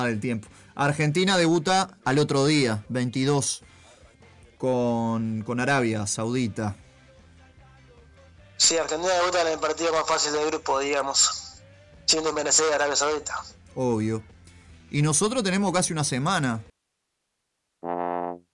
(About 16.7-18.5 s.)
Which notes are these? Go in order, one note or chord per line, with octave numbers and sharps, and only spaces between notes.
F2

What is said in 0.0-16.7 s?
dar el tiempo. Argentina debuta al otro día, 22, con, con Arabia Saudita. Sí, Argentina debuta en el partido más fácil del grupo, digamos. Sin desmerecer a Arabia Saudita. Obvio. Y nosotros tenemos casi una semana.